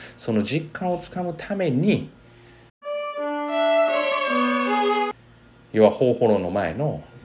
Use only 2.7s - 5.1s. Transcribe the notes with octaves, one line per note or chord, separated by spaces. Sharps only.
D5
D4
E5
C#5 D5 C6
B3
G#4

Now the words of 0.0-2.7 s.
その実感をつかむために